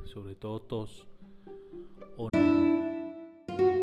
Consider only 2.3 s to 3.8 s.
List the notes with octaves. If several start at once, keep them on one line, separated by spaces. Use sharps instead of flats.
D4 E4
F4
F#4